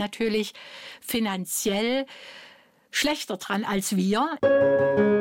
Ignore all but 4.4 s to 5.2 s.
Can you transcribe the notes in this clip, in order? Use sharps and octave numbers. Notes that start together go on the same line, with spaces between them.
C#4 C#5
C#3
C#3
G#3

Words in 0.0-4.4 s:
natürlich finanziell schlechter dran als wir